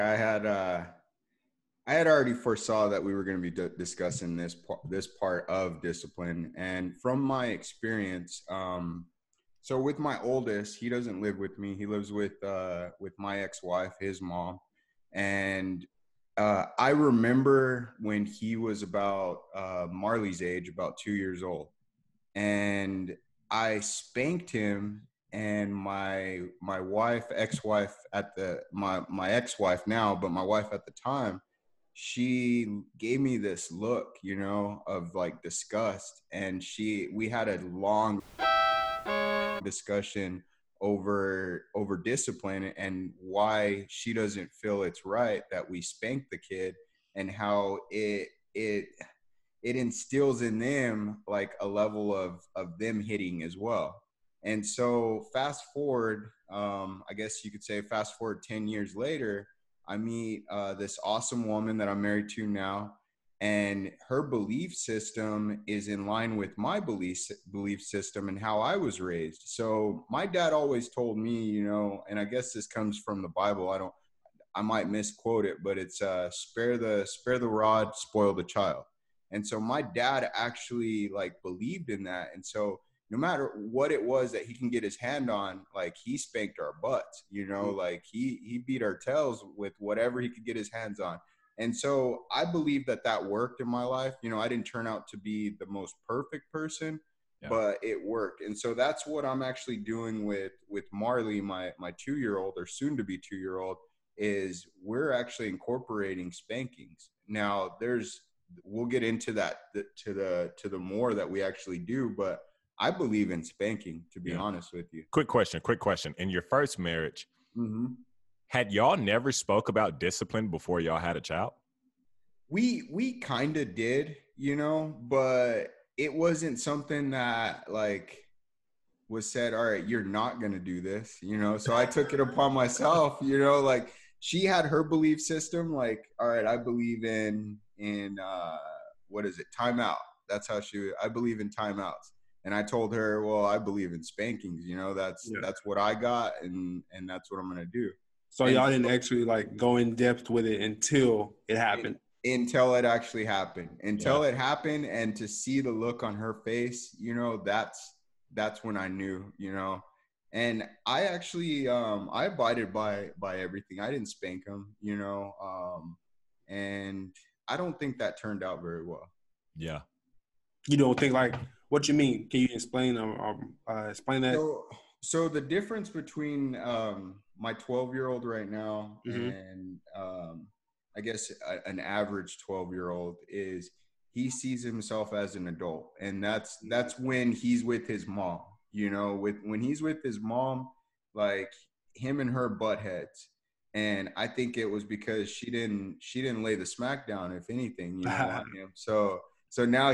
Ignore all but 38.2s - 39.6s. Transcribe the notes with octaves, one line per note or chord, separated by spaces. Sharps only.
E5 G5
G#3 C#5